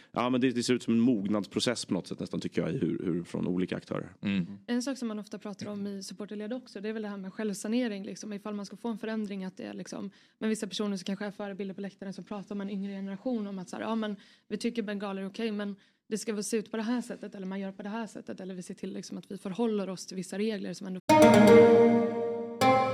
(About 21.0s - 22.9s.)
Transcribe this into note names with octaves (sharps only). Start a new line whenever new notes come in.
D#4
A#3
G#3
A#3
C4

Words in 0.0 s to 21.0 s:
ja men det, det ser ut som en mognadsprocess på något sätt nästan tycker jag i hur, hur från olika aktörer. En sak som man ofta pratar om i supporterled också det är väl det här med självsanering. Liksom, ifall man ska få en förändring att det är liksom, men vissa personer som kanske är förebilder på läktaren som pratar om en yngre generation om att så här, ja, men vi tycker bengaler är okej men det ska väl se ut på det här sättet eller man gör på det här sättet eller vi ser till liksom att vi förhåller oss till vissa regler som ändå